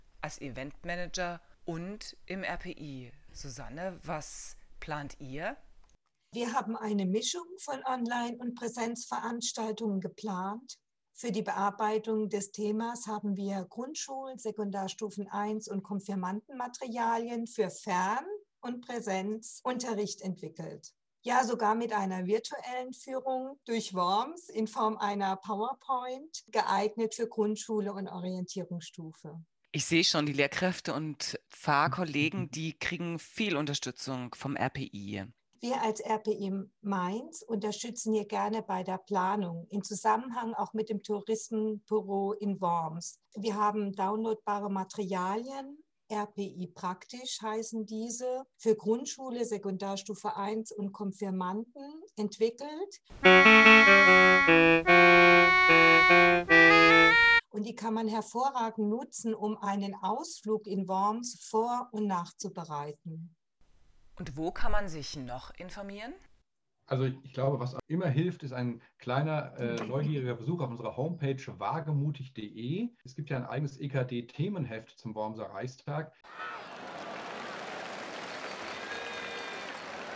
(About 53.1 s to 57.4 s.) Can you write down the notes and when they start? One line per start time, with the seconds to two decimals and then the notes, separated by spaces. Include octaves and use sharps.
53.24 F#3 C#4
53.45 A3
53.65 A3
53.87 G3
54.06 F#3
54.48 E3
54.87 F3 F#4
55.69 E3
56.10 F3
56.50 E3 G4
56.71 G#4
56.91 A4
57.11 A#4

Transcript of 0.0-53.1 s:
als Eventmanager und im RPI. Susanne, was plant ihr? Wir haben eine Mischung von Online- und Präsenzveranstaltungen geplant. Für die Bearbeitung des Themas haben wir Grundschul-, Sekundarstufen 1 und Konfirmandenmaterialien für Fern- und Präsenzunterricht entwickelt. Ja, sogar mit einer virtuellen Führung durch Worms in Form einer PowerPoint, geeignet für Grundschule und Orientierungsstufe. Ich sehe schon, die Lehrkräfte und Fahrkollegen, die kriegen viel Unterstützung vom RPI. Wir als RPI Mainz unterstützen hier gerne bei der Planung, in Zusammenhang auch mit dem Touristenbüro in Worms. Wir haben downloadbare Materialien, RPI praktisch heißen diese, für Grundschule, Sekundarstufe 1 und Konfirmanden entwickelt.